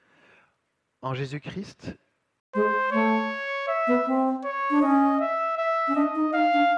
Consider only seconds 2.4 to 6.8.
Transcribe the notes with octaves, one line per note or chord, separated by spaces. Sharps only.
G#3 C5
A3 C#5
E5
B3
C4
C#5
D4
C#4 D#5
E5
E5
C#4
D4 D#5
D#4
D#4 F5
D4